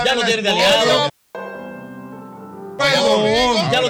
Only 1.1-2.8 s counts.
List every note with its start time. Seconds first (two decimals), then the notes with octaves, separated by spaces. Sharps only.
1.35 G3 C5
1.54 E2
1.74 C3
1.93 G3
2.12 F3 A4
2.32 G2 A4
2.52 F3 G4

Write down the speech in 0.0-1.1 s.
ya lo tienen de aliado.